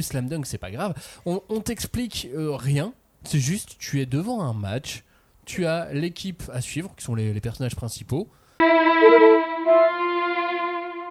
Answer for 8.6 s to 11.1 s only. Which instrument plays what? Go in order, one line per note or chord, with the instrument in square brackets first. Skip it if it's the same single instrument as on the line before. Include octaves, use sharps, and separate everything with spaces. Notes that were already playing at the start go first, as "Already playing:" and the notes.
Already playing: [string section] E4
[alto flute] A4
A#4
A4
[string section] F4 [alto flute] E5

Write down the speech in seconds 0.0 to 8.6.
Slam Dunk, c'est pas grave, on, on t'explique euh, rien. C'est juste, tu es devant un match, tu as l'équipe à suivre, qui sont les, les personnages principaux,